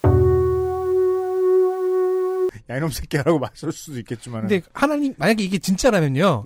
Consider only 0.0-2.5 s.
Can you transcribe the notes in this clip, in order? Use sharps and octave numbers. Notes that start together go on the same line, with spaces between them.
E2 G2 B2 F#4